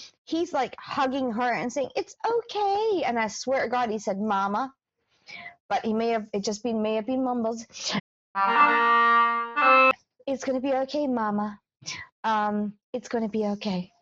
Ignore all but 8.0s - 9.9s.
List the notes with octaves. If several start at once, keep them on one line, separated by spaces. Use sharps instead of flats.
G3
A#3
D4
A#3
D4
C4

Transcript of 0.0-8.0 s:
he's like hugging her and saying it's okay. And I swear to God, he said "Mama," but he may have it just been may have been mumbles.